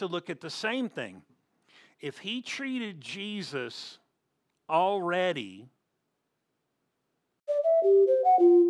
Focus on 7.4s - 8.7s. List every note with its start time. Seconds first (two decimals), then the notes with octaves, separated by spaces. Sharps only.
7.48 D5
7.64 E5
7.83 G4
8.07 C5
8.24 F#5
8.39 F4